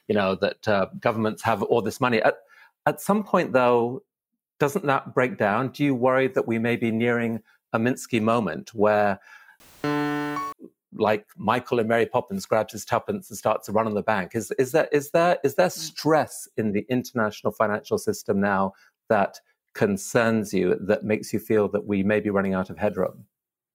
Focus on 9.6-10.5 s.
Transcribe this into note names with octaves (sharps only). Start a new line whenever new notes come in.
D3
C#6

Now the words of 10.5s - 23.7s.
like Michael and Mary Poppins grabs his tuppence and starts to run on the bank. Is is there is there is there mm. stress in the international financial system now that concerns you that makes you feel that we may be running out of headroom?